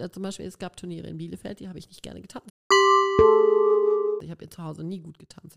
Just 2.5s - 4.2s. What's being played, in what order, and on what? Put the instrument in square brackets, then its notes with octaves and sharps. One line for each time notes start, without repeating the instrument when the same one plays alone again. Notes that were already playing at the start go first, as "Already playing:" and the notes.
[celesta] G4 B6 F#7 [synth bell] C6 D6
[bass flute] G#4 [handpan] A4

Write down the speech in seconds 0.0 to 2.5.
Also zum Beispiel, es gab Turniere in Bielefeld, die habe ich nicht gerne getanzt.